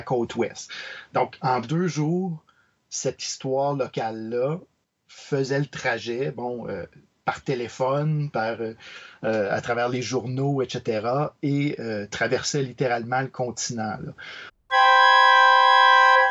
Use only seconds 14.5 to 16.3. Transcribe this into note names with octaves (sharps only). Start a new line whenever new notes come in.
C5 G5 B5 G#6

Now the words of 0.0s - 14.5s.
côte ouest. Donc, en deux jours, cette histoire locale-là faisait le trajet, bon, euh, par téléphone, par, euh, à travers les journaux, etc., et traversait littéralement le continent.